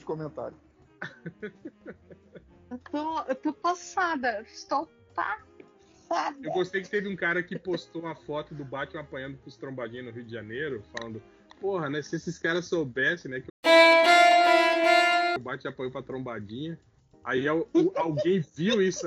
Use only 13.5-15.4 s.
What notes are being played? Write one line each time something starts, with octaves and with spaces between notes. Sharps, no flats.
E4
F4
E4
F4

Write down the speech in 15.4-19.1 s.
o Batman apanhou pra trombadinha. Aí alguém viu isso